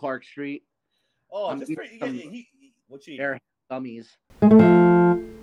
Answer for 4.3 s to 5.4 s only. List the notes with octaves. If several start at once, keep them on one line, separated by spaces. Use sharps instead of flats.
G#3
A3
F3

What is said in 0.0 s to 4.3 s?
Clark Street? Oh, I'm just for, he, he, what you air dummies.